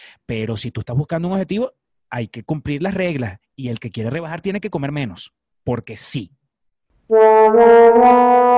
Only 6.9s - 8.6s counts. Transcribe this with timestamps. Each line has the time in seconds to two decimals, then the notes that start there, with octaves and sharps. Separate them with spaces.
7.11 A3
7.53 A#3
7.95 B3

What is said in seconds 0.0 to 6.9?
Pero si tú estás buscando un objetivo, hay que cumplir las reglas. Y el que quiere rebajar tiene que comer menos. Porque sí.